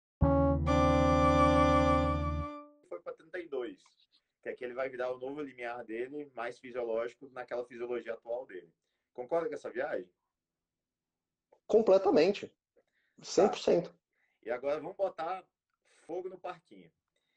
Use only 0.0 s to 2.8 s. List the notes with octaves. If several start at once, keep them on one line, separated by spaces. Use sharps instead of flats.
D#2 C#3 E3 C#4
C4 D4 D6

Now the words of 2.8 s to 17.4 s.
foi para 32, que aqui ele vai virar o novo limiar dele, mais fisiológico naquela fisiologia atual dele. Concorda com essa viagem? Completamente. 100%. Tá. E agora vamos botar fogo no parquinho.